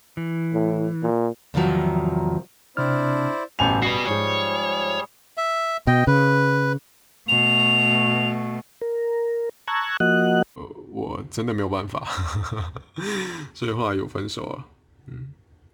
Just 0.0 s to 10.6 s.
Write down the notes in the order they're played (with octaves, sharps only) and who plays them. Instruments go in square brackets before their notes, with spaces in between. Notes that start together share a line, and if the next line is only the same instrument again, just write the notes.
[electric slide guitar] E3
[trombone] A2
A#2
[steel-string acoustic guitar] E2 G#2 C3 D#3 F3 F#3
[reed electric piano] C3 F6 [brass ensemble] C4 D4 [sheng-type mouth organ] E4 C5 D5
[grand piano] A1 G#5 F7 [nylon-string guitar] G2 B2 [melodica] G4 A4 C5
[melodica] G3 G#4 [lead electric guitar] F#4 B4 [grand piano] C7
[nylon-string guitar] G#2 F3 G#3 [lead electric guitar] C#5
[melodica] E5
[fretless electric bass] B2 [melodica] D#5 G5
[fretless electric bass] C#3 [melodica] B4
[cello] B2 A3 [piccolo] F7
[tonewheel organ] A#4
A5 A#5 C#6 E6 F#6 G#6
F3 A#3 F#4 D#5 F#5 F#6